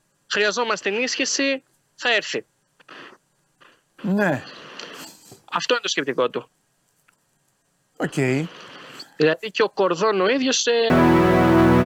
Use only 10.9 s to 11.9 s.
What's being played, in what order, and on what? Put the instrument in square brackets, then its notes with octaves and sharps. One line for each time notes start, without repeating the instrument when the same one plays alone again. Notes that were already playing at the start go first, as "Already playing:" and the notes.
Already playing: [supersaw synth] E2 B2 F#3 B3 E4